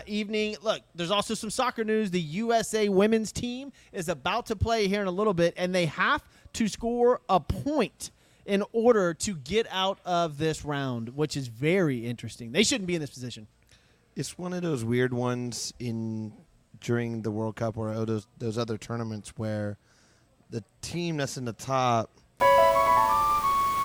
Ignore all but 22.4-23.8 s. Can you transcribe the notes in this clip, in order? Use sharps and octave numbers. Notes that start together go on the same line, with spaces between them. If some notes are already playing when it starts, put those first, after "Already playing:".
C#5 B5
E5
B5 C#6
B5
A5
D6
C#6